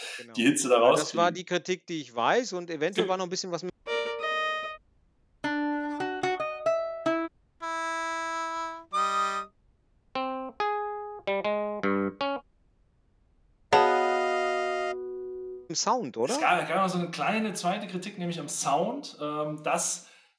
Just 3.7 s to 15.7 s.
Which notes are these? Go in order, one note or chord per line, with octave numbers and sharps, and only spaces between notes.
A#4 D5
D#5
D4
F#4
F#4
D#5
E5
E4
E4
G3 D#5 D#6
C4
G#4
G3
G#3
G2
C#4
B3 F#4 G#4 C#5 D#5 F5 A5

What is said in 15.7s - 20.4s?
dem Sound, oder? Es gab, gab noch so eine kleine zweite Kritik, nämlich am Sound, ähm, dass